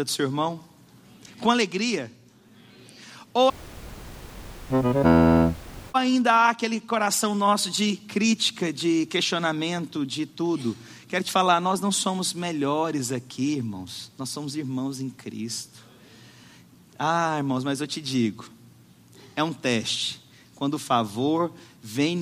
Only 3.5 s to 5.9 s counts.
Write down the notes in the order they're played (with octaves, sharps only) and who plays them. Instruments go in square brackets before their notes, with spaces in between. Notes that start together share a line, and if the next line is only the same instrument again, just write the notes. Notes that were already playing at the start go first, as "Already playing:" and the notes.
[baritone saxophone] C3
B2
C#3
E2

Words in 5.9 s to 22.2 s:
ainda há aquele coração nosso de crítica, de questionamento, de tudo. Quero te falar, nós não somos melhores aqui, irmãos. Nós somos irmãos em Cristo. Ah, irmãos, mas eu te digo, é um teste. Quando o favor vem